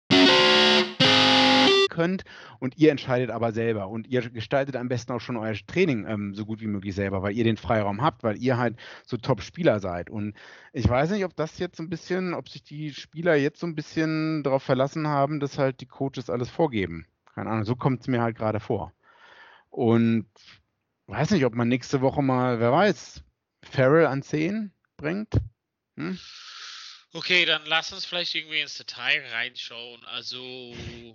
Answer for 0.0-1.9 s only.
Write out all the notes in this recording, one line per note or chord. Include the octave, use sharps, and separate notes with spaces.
C#4 F#4
F#4 C5
C4 G#4
G4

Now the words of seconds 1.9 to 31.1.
könnt und ihr entscheidet aber selber. Und ihr gestaltet am besten auch schon euer Training ähm, so gut wie möglich selber, weil ihr den Freiraum habt, weil ihr halt so Top-Spieler seid. Und ich weiß nicht, ob das jetzt so ein bisschen, ob sich die Spieler jetzt so ein bisschen darauf verlassen haben, dass halt die Coaches alles vorgeben. Keine Ahnung, so kommt es mir halt gerade vor. Und weiß nicht, ob man nächste Woche mal, wer weiß, Farrell an 10 bringt. Hm? Okay, dann lass uns vielleicht irgendwie ins Detail reinschauen. Also